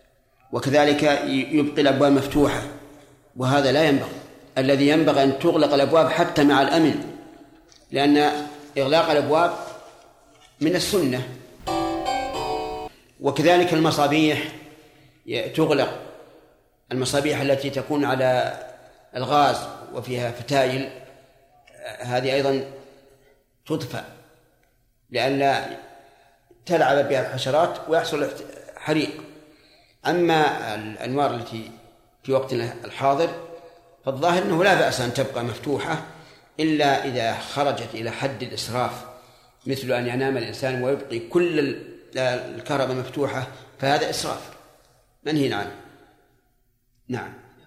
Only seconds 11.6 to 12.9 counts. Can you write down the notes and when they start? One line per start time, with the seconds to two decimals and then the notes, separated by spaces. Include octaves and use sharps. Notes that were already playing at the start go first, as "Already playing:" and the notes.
11.67 C4 E4 F#4 D5 E5 A#5
12.06 C#4 C5 F#5 G5
12.34 D#4 F#4 A4 B5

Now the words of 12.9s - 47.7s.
وكذلك المصابيح تغلق المصابيح التي تكون على الغاز وفيها فتايل هذه أيضا تطفأ لئلا تلعب بها الحشرات ويحصل حريق. أما الأنوار التي في وقتنا الحاضر فالظاهر أنه لا بأس أن تبقى مفتوحة إلا إذا خرجت إلى حد الإسراف مثل أن ينام الإنسان ويبقي كل الكهرباء مفتوحة فهذا إسراف. منهي عنه نعم.